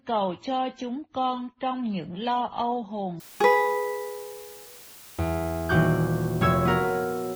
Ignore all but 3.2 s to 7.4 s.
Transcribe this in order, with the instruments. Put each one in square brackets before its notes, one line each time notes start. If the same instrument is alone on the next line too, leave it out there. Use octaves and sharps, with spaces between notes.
[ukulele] G#4 B4
[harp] E2
D#1 E3 F#4 D6 F#6 G6
F1 C#5 E6 G#6
B3 F#4 A#4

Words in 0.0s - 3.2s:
cầu cho chúng con trong những lo âu hồn